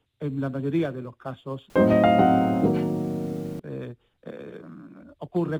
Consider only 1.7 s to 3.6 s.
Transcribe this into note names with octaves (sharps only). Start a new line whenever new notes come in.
A2 F#3 C4 D#4 C5
D#5
F5
A2 F#3 C4 D#4 F#5
D#3 F#3 A#3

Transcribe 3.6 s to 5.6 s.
eh, eh, ocurre